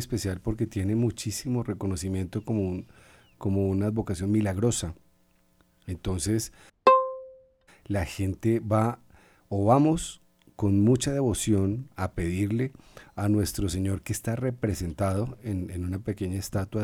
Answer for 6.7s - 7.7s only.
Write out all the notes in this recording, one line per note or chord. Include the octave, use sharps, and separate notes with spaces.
C5